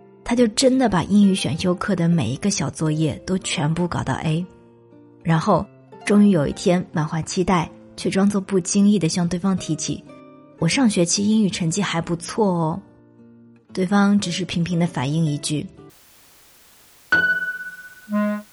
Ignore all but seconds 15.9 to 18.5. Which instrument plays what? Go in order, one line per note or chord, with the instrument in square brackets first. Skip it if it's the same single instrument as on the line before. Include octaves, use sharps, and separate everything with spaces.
[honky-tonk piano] F#6
[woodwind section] G#3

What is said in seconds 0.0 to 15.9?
他就真的把英语选修课的每一个小作业都全部搞到 A，然后。终于有一天，满怀期待，却装作不经意的向对方提起：“我上学期英语成绩还不错哦。”对方只是平平的反应一句